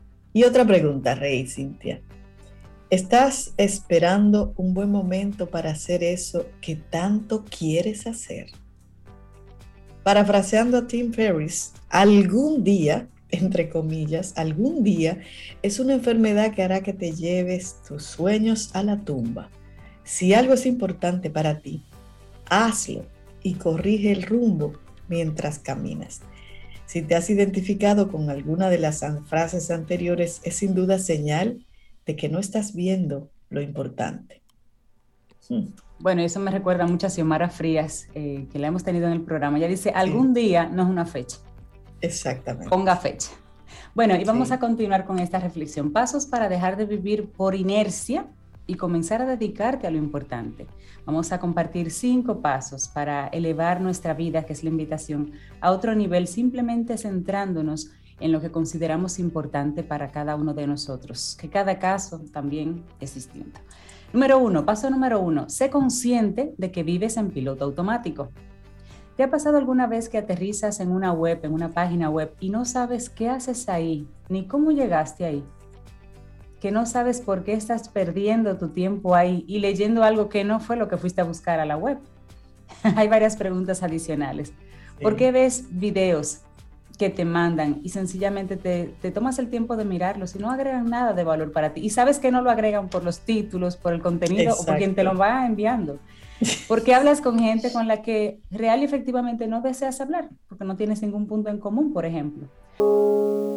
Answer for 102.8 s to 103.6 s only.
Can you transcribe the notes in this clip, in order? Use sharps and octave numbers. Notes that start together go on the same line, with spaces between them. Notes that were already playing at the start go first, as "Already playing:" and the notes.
Already playing: C#3 G#3 C#4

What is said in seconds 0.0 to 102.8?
Y otra pregunta, Rey Cintia. ¿Estás esperando un buen momento para hacer eso que tanto quieres hacer? Parafraseando a Tim Ferriss, algún día, entre comillas, algún día es una enfermedad que hará que te lleves tus sueños a la tumba. Si algo es importante para ti, hazlo y corrige el rumbo mientras caminas. Si te has identificado con alguna de las frases anteriores, es sin duda señal de que no estás viendo lo importante. Hmm. Bueno, eso me recuerda mucho a Xiomara Frías, eh, que la hemos tenido en el programa. Ella dice, algún día no es una fecha. Exactamente. Ponga fecha. Bueno, y vamos a continuar con esta reflexión. Pasos para dejar de vivir por inercia y comenzar a dedicarte a lo importante. Vamos a compartir cinco pasos para elevar nuestra vida, que es la invitación, a otro nivel, simplemente centrándonos en lo que consideramos importante para cada uno de nosotros, que cada caso también es distinto. Número uno, paso número uno, sé consciente de que vives en piloto automático. ¿Te ha pasado alguna vez que aterrizas en una web, en una página web, y no sabes qué haces ahí, ni cómo llegaste ahí? Que no sabes por qué estás perdiendo tu tiempo ahí y leyendo algo que no fue lo que fuiste a buscar a la web. Hay varias preguntas adicionales. ¿Por qué ves videos que te mandan y sencillamente te, tomas el tiempo de mirarlos y no agregan nada de valor para ti. Y sabes que no lo agregan por los títulos, por el contenido o por quien te lo va enviando. Porque hablas con gente con la que real y efectivamente no deseas hablar, porque no tienes ningún punto en común, por ejemplo.